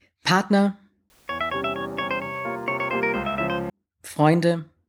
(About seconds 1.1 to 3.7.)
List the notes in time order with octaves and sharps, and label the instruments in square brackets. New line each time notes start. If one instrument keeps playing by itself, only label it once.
[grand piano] E2 [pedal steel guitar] C#5
[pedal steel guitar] E5
[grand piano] C3 G3 C#4 [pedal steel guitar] C#5
[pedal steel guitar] E5
[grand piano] E2 [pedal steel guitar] C#5
[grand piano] C3 G3 C#4 [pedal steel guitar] C#5
[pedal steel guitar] C5
[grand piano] C3 [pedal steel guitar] C#5
[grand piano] G3 A#3 F4
[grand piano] C3 [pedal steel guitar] C#5
[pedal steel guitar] C#5
[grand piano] G3 A#3 F4 [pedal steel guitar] C5
[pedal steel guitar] A#4
[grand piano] C#2 [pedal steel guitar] C5
[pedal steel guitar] E5
[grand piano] C#3 F3 [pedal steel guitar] E5
[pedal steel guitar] C5